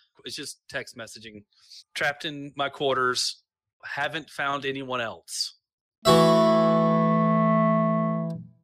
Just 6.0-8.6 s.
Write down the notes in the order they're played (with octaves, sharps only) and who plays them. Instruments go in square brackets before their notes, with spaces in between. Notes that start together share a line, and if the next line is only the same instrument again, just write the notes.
[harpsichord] E3 F#4 E5 [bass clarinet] A3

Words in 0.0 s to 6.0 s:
It's just text messaging. Trapped in my quarters. Haven't found anyone else.